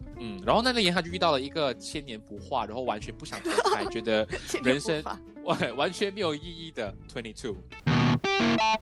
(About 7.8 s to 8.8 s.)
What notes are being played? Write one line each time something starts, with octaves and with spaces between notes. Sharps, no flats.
D#2 B2
G4
A#3 E4
E5 A5